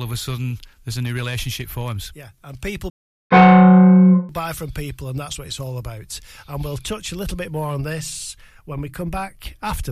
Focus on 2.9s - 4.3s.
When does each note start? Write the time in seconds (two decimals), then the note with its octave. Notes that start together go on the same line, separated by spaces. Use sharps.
3.32 F#3 C5 F#5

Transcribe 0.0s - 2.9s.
of a sudden there's a new relationship forms. Yeah, and people